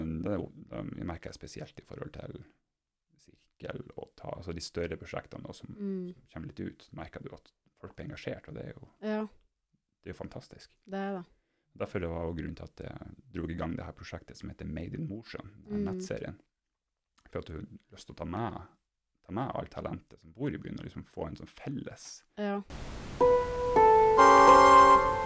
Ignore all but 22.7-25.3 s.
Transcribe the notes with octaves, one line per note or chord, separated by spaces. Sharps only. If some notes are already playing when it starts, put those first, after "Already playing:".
B4
A4
C#4 G4 A#4 C6
C5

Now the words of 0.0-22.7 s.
det, det merker jeg spesielt i forhold til sirkel og ta, altså de større prosjektene da, som, Mm. som kommer litt ut. merker du at folk blir engasjert, og det er jo, Ja, det er jo fantastisk. det er det. Derfor det var det grunnen til at jeg dro i gang det her prosjektet som heter Made in Mosjøen, den Mm. nettserien. For at du har lyst til å ta med, ta med alt talentet som bor i byen, og liksom få en sånn felles Ja.